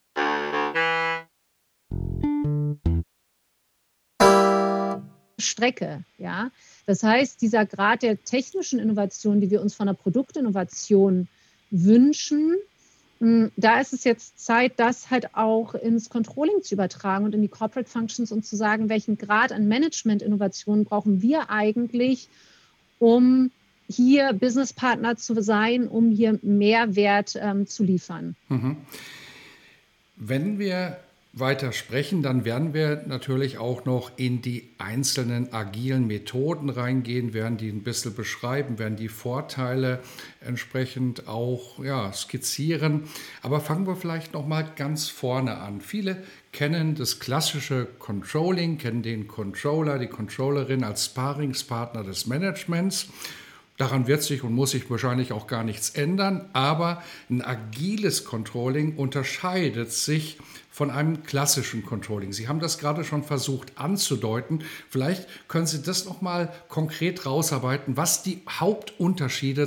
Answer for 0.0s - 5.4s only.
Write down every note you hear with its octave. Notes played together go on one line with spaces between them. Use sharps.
D2
D2
E3
F1
D4
D3
E2
G3 A#3 E4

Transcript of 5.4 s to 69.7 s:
Strecke. Ja? Das heißt, dieser Grad der technischen Innovation, die wir uns von der Produktinnovation wünschen, hm, da ist es jetzt Zeit, das halt auch ins Controlling zu übertragen und in die Corporate Functions und zu sagen, welchen Grad an Management-Innovation brauchen wir eigentlich, um hier Businesspartner zu sein, um hier Mehrwert ähm, zu liefern. Mhm. Wenn wir weiter sprechen, dann werden wir natürlich auch noch in die einzelnen agilen Methoden reingehen, werden die ein bisschen beschreiben, werden die Vorteile entsprechend auch ja, skizzieren. Aber fangen wir vielleicht noch mal ganz vorne an. Viele kennen das klassische Controlling, kennen den Controller, die Controllerin als Sparingspartner des Managements. Daran wird sich und muss sich wahrscheinlich auch gar nichts ändern, aber ein agiles Controlling unterscheidet sich von einem klassischen Controlling. Sie haben das gerade schon versucht anzudeuten. Vielleicht können Sie das noch mal konkret rausarbeiten, was die Hauptunterschiede